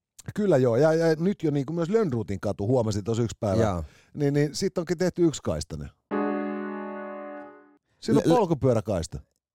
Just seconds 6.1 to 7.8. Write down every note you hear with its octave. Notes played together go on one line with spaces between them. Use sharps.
G#3 D4 F#4 G#4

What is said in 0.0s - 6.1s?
Kyllä joo, ja, ja nyt jo niin kuin myös Lönnruutin katu huomasin tuossa yksi päivä, niin, niin sitten onkin tehty yksi kaistainen.